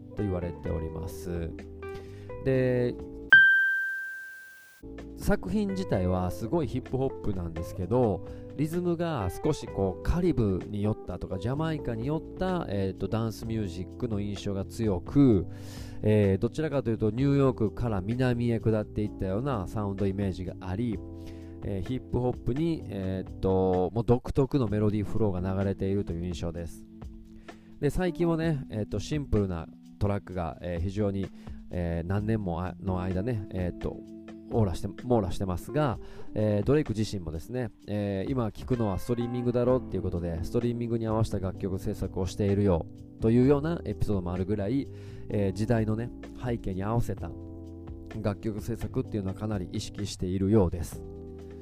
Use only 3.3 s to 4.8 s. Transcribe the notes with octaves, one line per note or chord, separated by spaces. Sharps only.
G6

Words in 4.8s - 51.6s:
作品自体はすごいヒップホップなんですけどリズムが少しこうカリブによったとかジャマイカによった、えー、とダンスミュージックの印象が強く、えーどちらかというとニューヨークから南へ下っていったようなサウンドイメージがあり、えーヒップホップに、えー、ともう独特のメロディーフローが流れているという印象です。で最近はね、えー、とシンプルなトラックが、えー非常に、えー何年もの間ね、えー、と網羅して網羅してますが、えードレイク自身もですね、えー今聞くのはストリーミングだろうっていうことでストリーミングに合わせた楽曲制作をしているよというようなエピソードもあるぐらい、えー時代のね背景に合わせた楽曲制作っていうのはかなり意識しているようです。